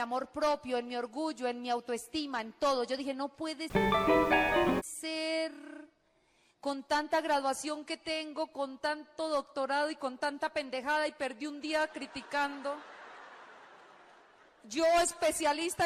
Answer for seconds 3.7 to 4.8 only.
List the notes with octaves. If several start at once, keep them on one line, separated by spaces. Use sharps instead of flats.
G3 A4
E5 D6
D#4 G4 B4 E5
D5 F#5 G#5 A#5
F4 D5 D#5
F#3 C4 G#4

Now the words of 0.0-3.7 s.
amor propio, en mi orgullo, en mi autoestima, en todo. Yo dije, no puede